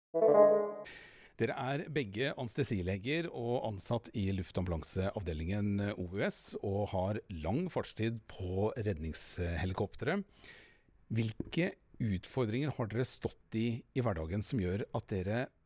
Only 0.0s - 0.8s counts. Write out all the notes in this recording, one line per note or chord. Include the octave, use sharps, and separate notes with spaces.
E3
A3
D3
G#3